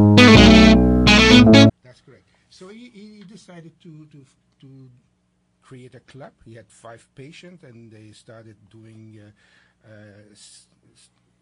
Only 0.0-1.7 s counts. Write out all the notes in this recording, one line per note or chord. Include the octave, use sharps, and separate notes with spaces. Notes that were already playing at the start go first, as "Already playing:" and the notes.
Already playing: G#2
B3
A3
B1 B2 G#3
A3
G#3
A3
A2 B3
A2
C#4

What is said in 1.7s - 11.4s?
That's correct. So he, he decided to to to create a club. He had five patients, and they started doing uh, uh, s- s-